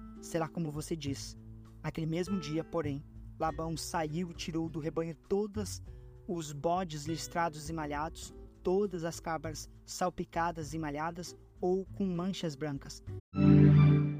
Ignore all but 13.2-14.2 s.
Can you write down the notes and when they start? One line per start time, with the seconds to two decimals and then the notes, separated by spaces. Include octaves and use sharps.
13.32 F2 D3 G3 E6
13.70 D6